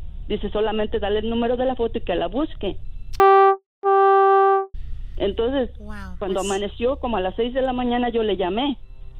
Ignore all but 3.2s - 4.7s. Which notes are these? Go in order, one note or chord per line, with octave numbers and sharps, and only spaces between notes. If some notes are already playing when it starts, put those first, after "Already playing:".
Already playing: G4
G4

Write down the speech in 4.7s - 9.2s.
Entonces, cuando pues amaneció, como a las 6 de la mañana, yo le llamé